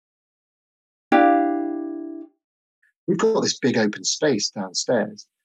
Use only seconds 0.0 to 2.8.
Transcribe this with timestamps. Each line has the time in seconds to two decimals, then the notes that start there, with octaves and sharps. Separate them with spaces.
1.12 D4 E4 G4 F5